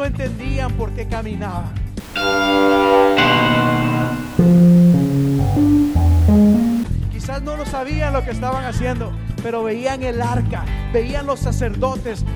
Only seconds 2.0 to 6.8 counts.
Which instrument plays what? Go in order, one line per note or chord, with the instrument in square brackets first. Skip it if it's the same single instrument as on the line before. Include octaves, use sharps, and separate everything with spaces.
[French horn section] G2 [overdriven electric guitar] F5
[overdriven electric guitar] D#2 B2 [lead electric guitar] C5 F#5
[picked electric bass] F3
C#3
G1
D4
E2
G#3
A#3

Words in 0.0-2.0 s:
entendían por qué caminaban.